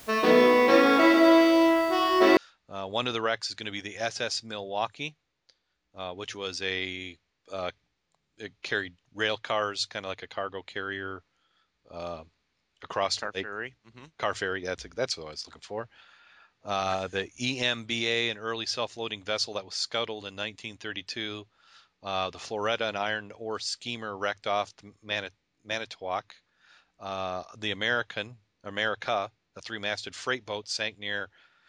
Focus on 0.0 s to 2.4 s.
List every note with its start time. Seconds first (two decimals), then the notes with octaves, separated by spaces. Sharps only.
0.08 A3
0.23 D#3 F#3 B3
0.68 E3 A3 C#4
0.99 E4
1.14 E4
1.90 F#4
2.21 A3 C#4 E4